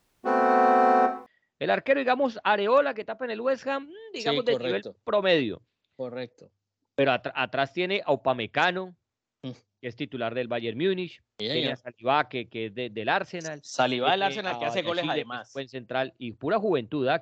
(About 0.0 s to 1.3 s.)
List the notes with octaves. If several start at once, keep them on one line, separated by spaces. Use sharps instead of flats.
A3 B3 C4 F#4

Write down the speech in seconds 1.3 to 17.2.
El arquero, digamos, Areola, que tapa en el West Ham, mm, digamos, de nivel promedio. Correcto. Pero atrás tiene a Upamecano. Que es titular del Bayern Múnich. tiene a Saliba, que, que es del Arsenal. Saliba del Arsenal, que hace goles además. Buen central. Y pura juventud, ¿ah?